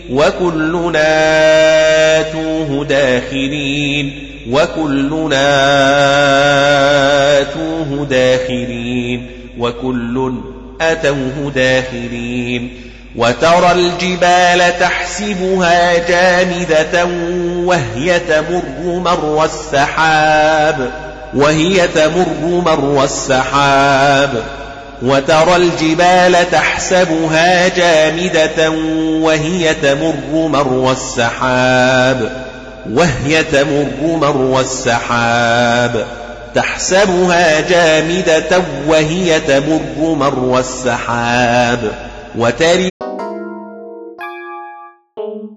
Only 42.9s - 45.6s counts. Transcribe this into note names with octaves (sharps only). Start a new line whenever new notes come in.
G3 B3 C4 D#4 F#4
G#3 E4 F4 A#4 F5
F4 G#5 D6
G#3 A3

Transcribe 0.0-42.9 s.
وكل آتوه داخرين وكل آتوه داخرين وكل أتوه داخرين. وترى الجبال تحسبها جامدة وهي تمر مر السحاب. وهي تمر مر السحاب وترى الجبال تحسبها جامدة وهي تمر مر السحاب وهي تمر مر السحاب تحسبها جامدة وهي تمر مر السحاب وتري